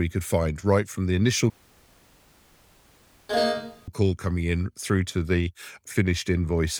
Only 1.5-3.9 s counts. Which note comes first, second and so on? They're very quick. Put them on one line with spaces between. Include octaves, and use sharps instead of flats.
G#3 A#3 D#4